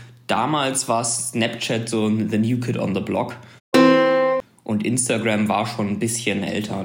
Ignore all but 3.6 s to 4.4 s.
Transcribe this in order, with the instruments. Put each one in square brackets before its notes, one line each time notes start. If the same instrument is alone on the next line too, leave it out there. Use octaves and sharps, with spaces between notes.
[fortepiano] E3 [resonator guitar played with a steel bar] C4 [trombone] C5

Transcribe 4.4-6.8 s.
und Instagram war schon ein bisschen älter.